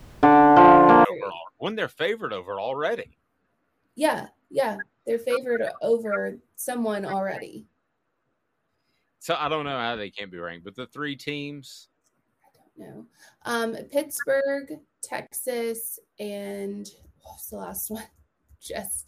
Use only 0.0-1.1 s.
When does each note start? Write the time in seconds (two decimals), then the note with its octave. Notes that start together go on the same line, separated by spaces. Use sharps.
0.23 D3
0.56 F3
0.89 A#3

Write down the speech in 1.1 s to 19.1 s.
three. Overall. When they're favored over already. Yeah, yeah, they're favored over someone already. So I don't know how they can't be ranked, but the three teams. I don't know. Um, Pittsburgh, Texas, and what's the last one? Just